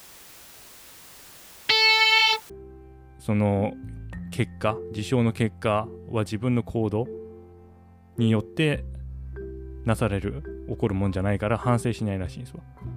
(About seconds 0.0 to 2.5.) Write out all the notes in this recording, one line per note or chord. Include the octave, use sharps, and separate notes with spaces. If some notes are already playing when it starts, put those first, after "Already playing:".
A4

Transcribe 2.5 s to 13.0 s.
その結果、事象の結果は自分の行動によってなされる、起こるもんじゃないから反省しないらしいんですわ。